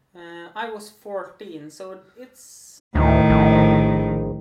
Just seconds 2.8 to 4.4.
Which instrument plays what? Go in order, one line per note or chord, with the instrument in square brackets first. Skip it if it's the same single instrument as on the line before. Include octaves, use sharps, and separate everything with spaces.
[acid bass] D2 [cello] A2 D#3
[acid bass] A#1